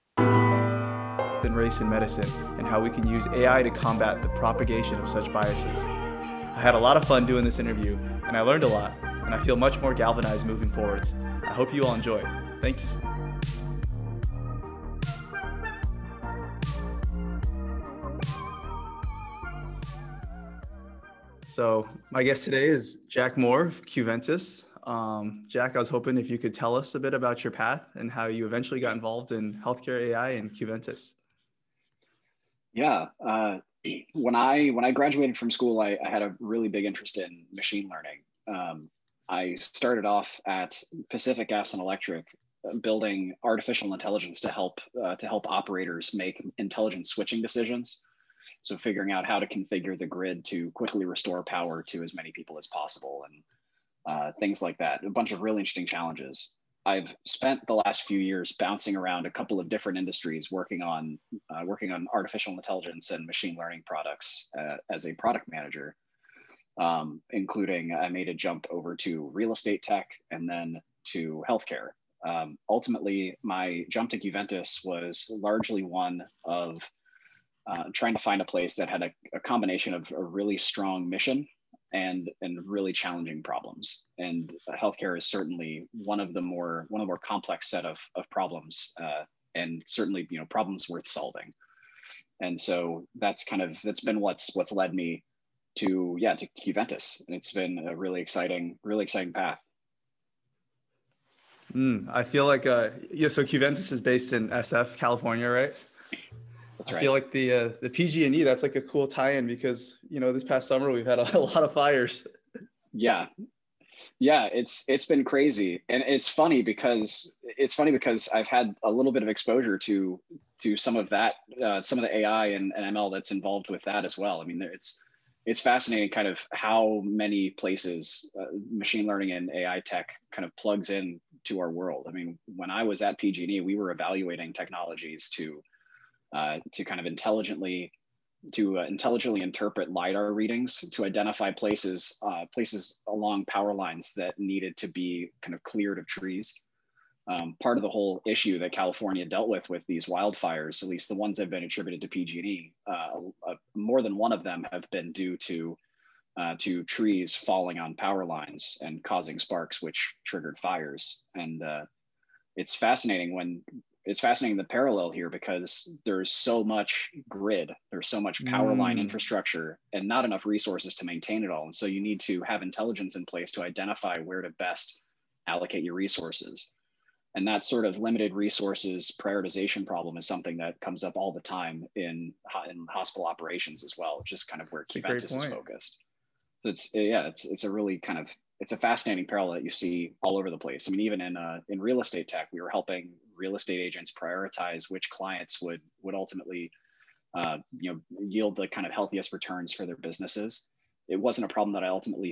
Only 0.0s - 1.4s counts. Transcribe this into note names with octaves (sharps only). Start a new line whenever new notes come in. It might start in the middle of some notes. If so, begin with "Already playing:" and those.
A2 G3 B3 B5
B5
D5
C5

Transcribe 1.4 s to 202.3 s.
and race in medicine and how we can use AI to combat the propagation of such biases. I had a lot of fun doing this interview, and I learned a lot, and I feel much more galvanized moving forwards. I hope you all enjoy. Thanks. So my guest today is Jack Moore of Qventus. Um, Jack, I was hoping if you could tell us a bit about your path and how you eventually got involved in healthcare AI and Qventus. Yeah, uh, when I when I graduated from school, I, I, had a really big interest in machine learning. Um, I started off at Pacific Gas and Electric, uh, building artificial intelligence to help uh, to help operators make intelligent switching decisions. So figuring out how to configure the grid to quickly restore power to as many people as possible and uh, things like that. A bunch of really interesting challenges. I've spent the last few years bouncing around a couple of different industries, working on uh, working on artificial intelligence and machine learning products uh, as a product manager, um, including I made a jump over to real estate tech and then to healthcare. Um, ultimately, my jump to Qventus was largely one of uh, trying to find a place that had a, a, combination of a really strong mission and and really challenging problems. And healthcare is certainly one of the more one of the more complex set of of problems, uh, and certainly you know problems worth solving. And so that's kind of that's been what's what's led me to yeah to Qventus. And it's been a really exciting really exciting path. Mm, I feel like uh, yeah. So Qventus is based in SF, California, right? That's right. I feel like the uh, the PG&E that's like a cool tie-in because you know this past summer we've had a, a lot of fires. Yeah, yeah, it's it's been crazy, and it's funny because it's funny because I've had a little bit of exposure to to some of that, uh, some of the AI and, and ML that's involved with that as well. I mean, it's it's fascinating, kind of how many places uh, machine learning and AI tech kind of plugs in to our world. I mean, when I was at PG&E, we were evaluating technologies to uh, to kind of intelligently to uh, intelligently interpret lidar readings to identify places uh, places along power lines that needed to be kind of cleared of trees. Um, part of the whole issue that California dealt with with these wildfires, at least the ones that have been attributed to PG&E, uh, more than one of them have been due to uh, to trees falling on power lines and causing sparks, which triggered fires. And uh, it's fascinating when it's fascinating the parallel here because there's so much grid, there's so much power mm. line infrastructure, and not enough resources to maintain it all. And so you need to have intelligence in place to identify where to best allocate your resources. And that sort of limited resources prioritization problem is something that comes up all the time in, in hospital operations as well, which is kind of where Qventus is focused. So it's yeah, it's it's a really kind of it's a fascinating parallel that you see all over the place. I mean, even in uh, in real estate tech, we were helping real estate agents prioritize which clients would would ultimately uh, you know yield the kind of healthiest returns for their businesses. It wasn't a problem that I ultimately